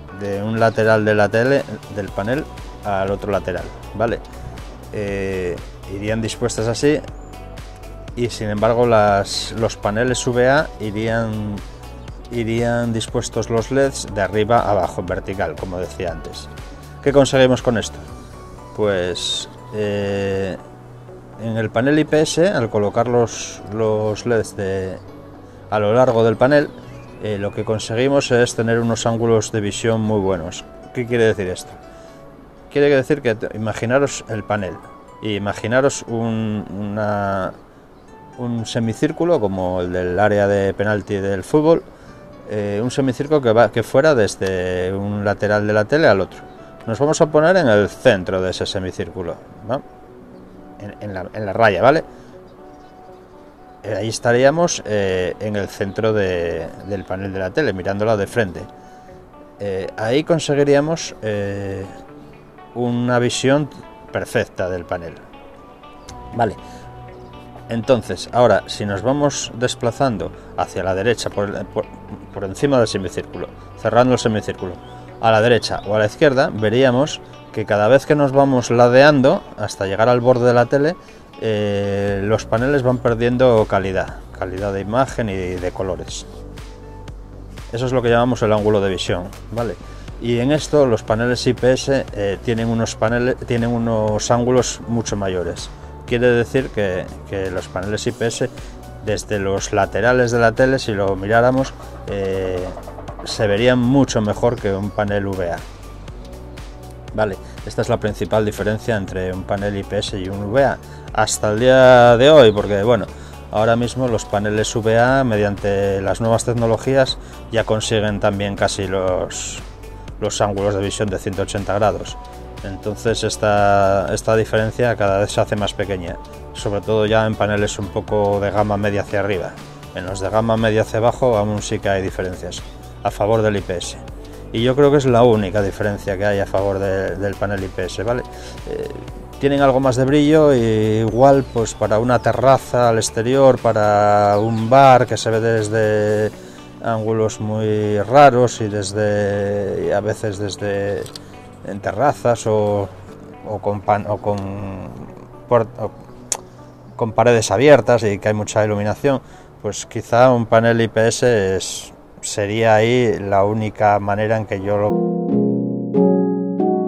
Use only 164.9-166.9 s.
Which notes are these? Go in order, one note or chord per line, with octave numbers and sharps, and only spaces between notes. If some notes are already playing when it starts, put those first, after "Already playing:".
Already playing: F3 G#3 B3 F4 A#4
B2 G#3 C#4
F#3 C#4 G#4
G#3 D#4 F#4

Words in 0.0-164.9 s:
un lateral de la tele, del panel al otro lateral, ¿vale? Eh, irían dispuestas así y sin embargo las, los paneles VA irían, irían dispuestos los LEDs de arriba a abajo, en vertical, como decía antes. ¿Qué conseguimos con esto? pues eh, en el panel IPS, al colocar los, los LEDs de, a lo largo del panel, eh, lo que conseguimos es tener unos ángulos de visión muy buenos. ¿Qué quiere decir esto? Quiere decir que imaginaros el panel imaginaros un, un semicírculo como el del área de penalti del fútbol, eh, un semicírculo que, va, que fuera desde un lateral de la tele al otro nos vamos a poner en el centro de ese semicírculo, en, la, raya, ¿vale? Eh, ahí estaríamos eh, en el centro del panel de la tele, mirándola de frente. Ahí conseguiríamos una visión perfecta del panel. Vale. Entonces, ahora, si nos vamos desplazando hacia la derecha por, encima del semicírculo, cerrando el semicírculo, a la derecha o a la izquierda, veríamos que cada vez que nos vamos ladeando hasta llegar al borde de la tele, eh, los paneles van perdiendo calidad, calidad de imagen y de colores. Eso es lo que llamamos el ángulo de visión, ¿vale? Y en esto los paneles IPS eh, tienen, unos paneles, tienen unos ángulos mucho mayores. Quiere decir que, que, los paneles IPS desde los laterales de la tele, si lo miráramos, eh, se verían mucho mejor que un panel VA. Vale, esta es la principal diferencia entre un panel IPS y un VA hasta el día de hoy, porque bueno, ahora mismo los paneles VA mediante las nuevas tecnologías ya consiguen también casi los, los ángulos de visión de 180 grados. Entonces esta, esta diferencia cada vez se hace más pequeña, sobre todo ya en paneles un poco de gama media hacia arriba. En los de gama media hacia abajo aún sí que hay diferencias a favor del IPS. Y yo creo que es la única diferencia que hay a favor del panel IPS, ¿vale? Eh, tienen algo más de brillo y igual pues para una terraza al exterior, para un bar que se ve desde ángulos muy raros y desde a veces desde en terrazas o, con o con, con paredes abiertas y que hay mucha iluminación, pues quizá un panel IPS es sería ahí la única manera en que yo lo